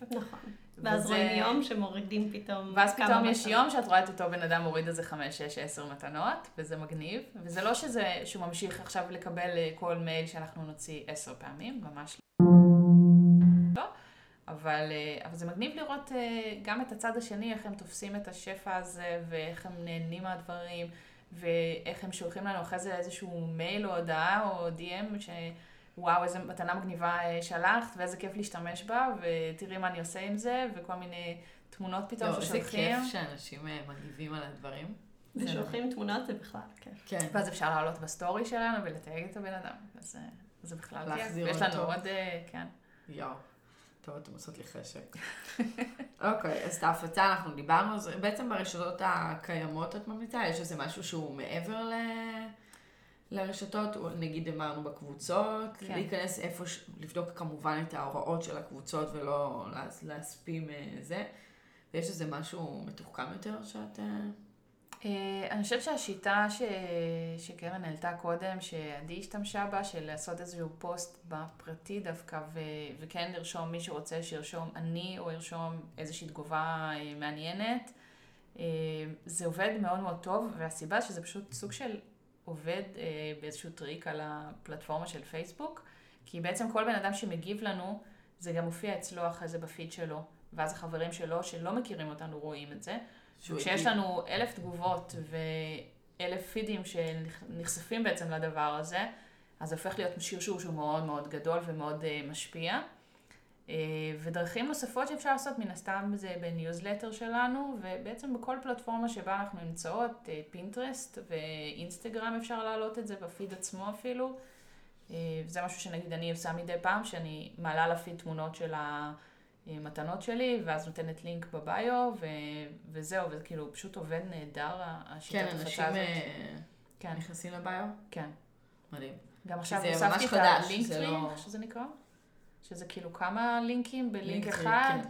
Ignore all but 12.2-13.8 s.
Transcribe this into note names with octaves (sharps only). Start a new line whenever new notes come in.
F3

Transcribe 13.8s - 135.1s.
לא. אבל, אה, אבל זה מגניב לראות אה, גם את הצד השני, איך הם תופסים את השפע הזה, ואיך הם נהנים מהדברים, ואיך הם שולחים לנו אחרי זה איזשהו מייל או הודעה או DM, ש... וואו, איזה מתנה מגניבה אה, שלחת, ואיזה כיף להשתמש בה, ותראי מה אני עושה עם זה, וכל מיני תמונות פתאום לא, איזה ששולחים. כיף שאנשים אה, מגיבים על הדברים. ושולחים תמונות זה בכלל כיף. כן. ואז אפשר לעלות בסטורי שלנו ולתייג את הבן אדם, אז אה, זה בכלל כיף. להחזיר ויש לנו. עוד, כן. יואו. טוב, אתם עושות לי חשק. אוקיי, אז את ההפצה אנחנו דיברנו, אז בעצם ברשתות הקיימות את ממליצה, יש איזה משהו שהוא מעבר ל... לרשתות, נגיד אמרנו בקבוצות, כן. להיכנס איפה, ש... לבדוק כמובן את ההוראות של הקבוצות ולא להס... להספים אה, זה. ויש איזה משהו מתוחכם יותר שאת... אה, אני חושבת שהשיטה ש... שקרן העלתה קודם, שעדי השתמשה בה, של לעשות איזשהו פוסט בפרטי דווקא, ו... וכן לרשום מי שרוצה שירשום אני, או ירשום איזושהי תגובה אה, מעניינת, אה, זה עובד מאוד מאוד טוב, והסיבה שזה פשוט סוג של עובד באיזשהו טריק על הפלטפורמה של פייסבוק, כי בעצם כל בן אדם שמגיב לנו, זה גם מופיע אצלו אחרי זה בפיד שלו, ואז החברים שלו שלא מכירים אותנו רואים את זה. כשיש. לנו אלף תגובות ואלף פידים שנחשפים בעצם לדבר הזה, אז זה הופך להיות שרשור שהוא מאוד מאוד גדול ומאוד uh, משפיע. Uh, ודרכים נוספות שאפשר לעשות, מן הסתם זה בניוזלטר שלנו, ובעצם בכל פלטפורמה שבה אנחנו נמצאות, אה, פינטרסט ואינסטגרם אפשר להעלות את זה, בפיד עצמו אפילו. אה, זה משהו שנגיד אני עושה מדי פעם, שאני מעלה לפיד תמונות של המתנות שלי, ואז נותנת לינק בביו, ו- וזהו, וזה כאילו פשוט עובד נהדר, השיטת כן, הפצה אנשים הזאת. אה, כן, נכנסים לביו? כן. מדהים. גם עכשיו הוספתי את הלינק טרי, לא- איך שזה נקרא? שזה כאילו כמה לינקים בלינק לינק אחד, כן.